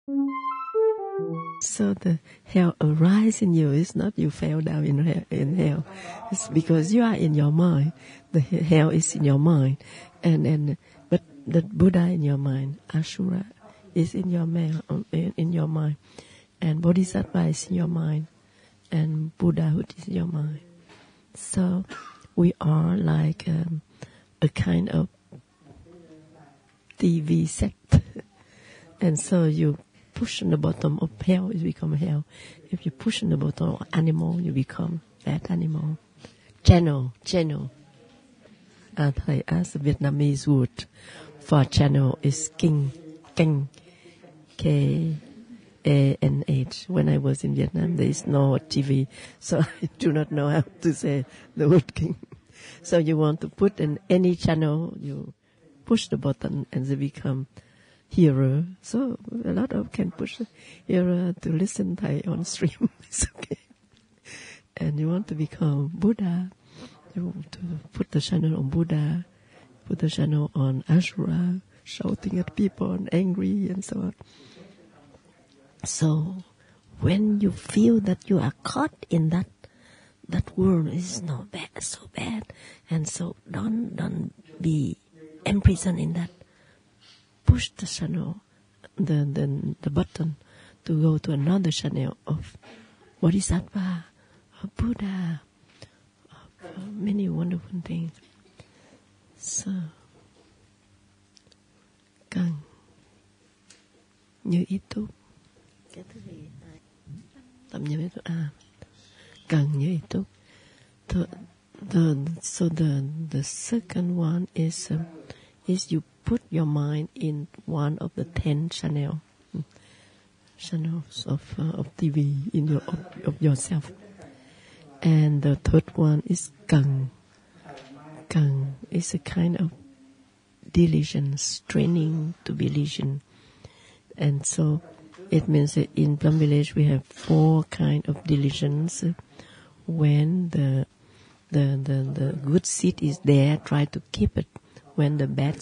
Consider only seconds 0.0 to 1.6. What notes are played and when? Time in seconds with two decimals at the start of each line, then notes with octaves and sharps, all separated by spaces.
0.08 C#4
0.28 C6
0.51 E6
0.74 A4
0.98 G4
1.18 E3
1.33 C#6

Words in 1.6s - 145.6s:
so the hell arise in you, it's not you fell down in hell, in hell. It's because you are in your mind. The hell is in your mind. And, and, but the Buddha in your mind, Ashura is in your mind, um, in your mind. And Bodhisattva is in your mind. And Buddhahood is in your mind. So we are like um, a kind of TV set. and so you push on the bottom of hell, you become hell. If you push on the bottom of animal, you become that animal. Channel, channel. Uh, I asked the Vietnamese word for channel is king, king, K A N H. When I was in Vietnam, there is no TV, so I do not know how to say the word king. So you want to put in any channel, you push the button and they become hearer. So a lot of can push hearer to listen Thầy on stream. it's okay. And you want to become Buddha, you want to put the channel on Buddha, put the channel on Ashura, shouting at people and angry and so on. So when you feel that you are caught in that that world is not bad, so bad, and so don't don't be imprisoned in that. Push the channel, the the the button, to go to another channel of Bodhisattva, ah, of Buddha, of many wonderful things. So, cần như ý túc cái thứ gì tầm như túc à như ý the, the so the the second one is um, is you put your mind in one of the ten channel channels of uh, of TV in your of, of yourself. And the third one is gang. Gang is a kind of diligence training to be diligent. And so it means that in Plum Village we have four kind of diligence. When the the, the, the good seed is there, try to keep it. When the bad